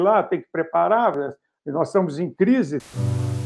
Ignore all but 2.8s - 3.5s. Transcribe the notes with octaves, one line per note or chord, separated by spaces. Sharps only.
G2 B2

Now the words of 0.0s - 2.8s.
lá tem que preparar, nós estamos em crise,